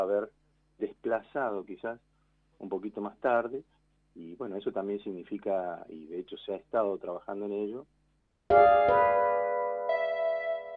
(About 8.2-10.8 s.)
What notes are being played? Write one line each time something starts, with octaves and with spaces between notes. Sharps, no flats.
G#4 D5 F5
B4
E5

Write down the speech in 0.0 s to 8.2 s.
a ver desplazado quizás un poquito más tarde y bueno, eso también significa, y de hecho se ha estado trabajando en ello,